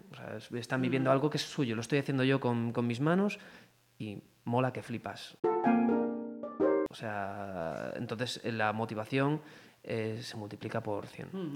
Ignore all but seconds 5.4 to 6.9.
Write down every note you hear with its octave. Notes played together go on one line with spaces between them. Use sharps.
F4 A4 F#5
A#3 C4 F5 G5 G#5
D4 G#4 A#4
D5
D#4 G4 A#4 C5 C#5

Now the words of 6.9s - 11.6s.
O sea, entonces eh, la motivación eh, se multiplica por 100.